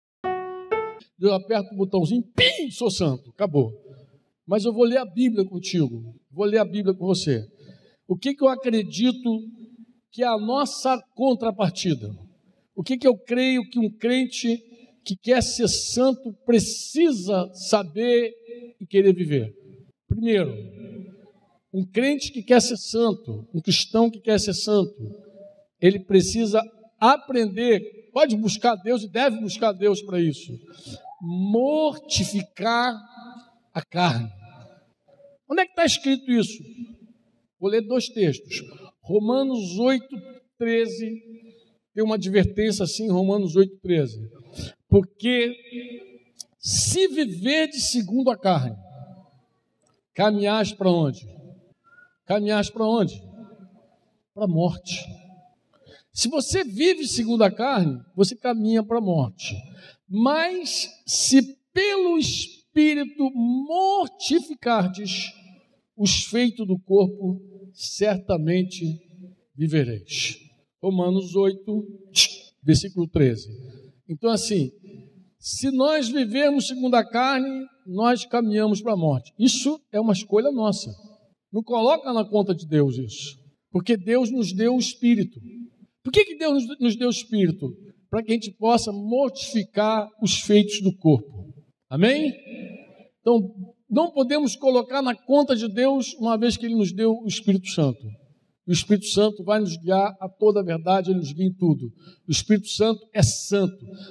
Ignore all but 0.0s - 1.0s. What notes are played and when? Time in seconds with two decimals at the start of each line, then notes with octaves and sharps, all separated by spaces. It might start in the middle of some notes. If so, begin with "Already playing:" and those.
0.24 F#4
0.71 A4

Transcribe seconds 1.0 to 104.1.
Deus aperta o botãozinho, pim, sou santo, acabou. Mas eu vou ler a Bíblia contigo, vou ler a Bíblia com você. O que, que eu acredito que é a nossa contrapartida. O que, que eu creio que um crente que quer ser santo precisa saber e querer viver. Primeiro, um crente que quer ser santo, um cristão que quer ser santo, ele precisa aprender, pode buscar Deus e deve buscar Deus para isso. Mortificar a carne. Onde é que está escrito isso? Vou ler dois textos. Romanos 8, 13. Tem uma advertência assim, Romanos 8, 13. Porque se viver de segundo a carne, caminhas para onde? Caminhas para onde? Para a morte. Se você vive segundo a carne, você caminha para a morte. Mas se pelo Espírito mortificardes os feitos do corpo, certamente vivereis. Romanos 8, versículo 13. Então, assim, se nós vivermos segundo a carne, nós caminhamos para a morte. Isso é uma escolha nossa. Não coloca na conta de Deus isso. Porque Deus nos deu o Espírito. Por que, que Deus nos deu o Espírito? Para que a gente possa mortificar os feitos do corpo. Amém? Então, não podemos colocar na conta de Deus, uma vez que Ele nos deu o Espírito Santo. O Espírito Santo vai nos guiar a toda a verdade, ele nos guia em tudo. O Espírito Santo é santo.